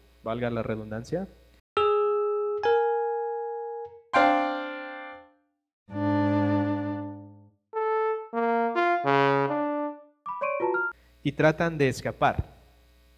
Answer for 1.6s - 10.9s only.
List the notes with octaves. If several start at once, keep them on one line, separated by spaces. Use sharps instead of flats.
G#4 E6
A#4 G#5
C4 D4 F5 G5 C6
G#2 D4
A4
A#3
F4
C#3
D4
B5 D6
C#5 D5 C6 C#6 D7 D#7
F4 F#4 B4 A5 A#5
F6